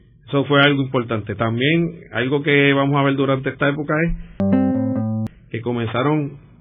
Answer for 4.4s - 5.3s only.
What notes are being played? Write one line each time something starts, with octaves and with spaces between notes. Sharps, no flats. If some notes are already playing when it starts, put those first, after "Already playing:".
Already playing: G2
C4
A2
A2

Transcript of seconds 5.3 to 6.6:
que comenzaron